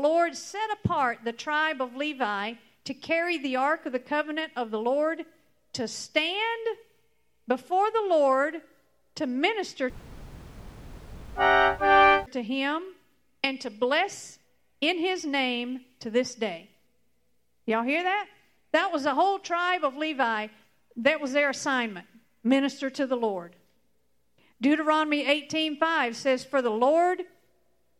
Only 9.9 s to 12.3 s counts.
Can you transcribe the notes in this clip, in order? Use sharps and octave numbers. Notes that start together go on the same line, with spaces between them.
C#4 G4 E5 F#5 G5 A#5
D4 G4 D5 G5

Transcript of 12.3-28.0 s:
to him, and to bless in his name to this day. Y'all hear that? That was the whole tribe of Levi. That was their assignment minister to the Lord. Deuteronomy 18:5 says for the Lord